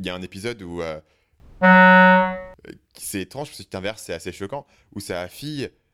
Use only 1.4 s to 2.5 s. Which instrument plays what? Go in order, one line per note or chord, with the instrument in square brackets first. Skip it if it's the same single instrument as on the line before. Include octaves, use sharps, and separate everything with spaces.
[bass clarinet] F#3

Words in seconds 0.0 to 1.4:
Il y a un épisode où euh,